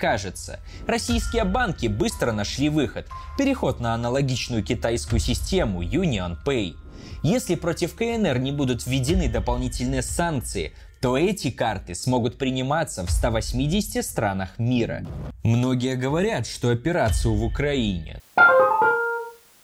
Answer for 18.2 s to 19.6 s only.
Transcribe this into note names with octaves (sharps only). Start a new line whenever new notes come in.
F5
C5
G#4
A5
A#4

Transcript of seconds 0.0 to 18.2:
кажется. Российские банки быстро нашли выход– переход на аналогичную китайскую систему Union Pay. Если против КНР не будут введены дополнительные санкции, то эти карты смогут приниматься в 180 странах мира. Многие говорят, что операцию в Украине